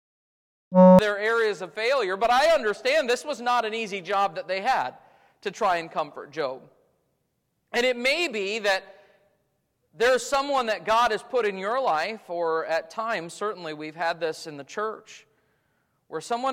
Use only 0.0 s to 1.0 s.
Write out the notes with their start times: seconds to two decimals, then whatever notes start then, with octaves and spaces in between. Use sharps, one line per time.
0.74 F#3